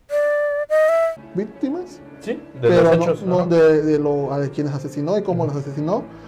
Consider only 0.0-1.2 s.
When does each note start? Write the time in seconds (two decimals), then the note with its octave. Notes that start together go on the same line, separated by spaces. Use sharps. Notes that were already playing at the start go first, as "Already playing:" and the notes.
0.11 D5
0.70 D#5
0.89 E5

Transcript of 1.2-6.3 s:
víctimas, Sí, de pero los no- hechos. no, ajá. de, de lo, a de quienes asesinó y cómo los asesinó.